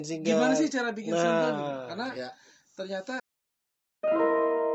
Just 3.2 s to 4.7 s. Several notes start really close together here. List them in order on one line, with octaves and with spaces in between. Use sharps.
D#5 F5 E4 C5 A#4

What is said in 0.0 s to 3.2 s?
single. Gimana sih cara bikin Nah. single? gitu? Karena ya ternyata